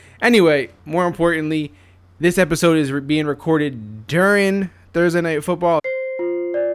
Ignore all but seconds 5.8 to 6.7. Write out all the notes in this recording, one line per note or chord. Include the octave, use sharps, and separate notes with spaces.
C5 C7
F4
D5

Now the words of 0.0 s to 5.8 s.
Anyway, more importantly, this episode is re- being recorded during Thursday night football.